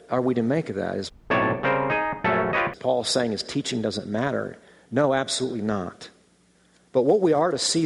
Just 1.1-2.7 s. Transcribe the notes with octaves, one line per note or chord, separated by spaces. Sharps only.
B1 A2 C3 C#5 D5 A5
C#3 G3 C4 A#4 C5
D#4 G#4 D#5
A#1 F#2 F#3 A3 C#4 A4
F4 G4 B4 C#5 D#5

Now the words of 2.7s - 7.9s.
Paul saying his teaching doesn't matter? No, absolutely not. But what we are to see